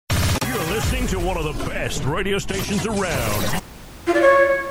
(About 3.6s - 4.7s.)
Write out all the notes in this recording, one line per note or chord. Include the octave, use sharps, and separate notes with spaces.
F4
D5
C#5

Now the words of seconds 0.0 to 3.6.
Listening to one of the best radio stations around.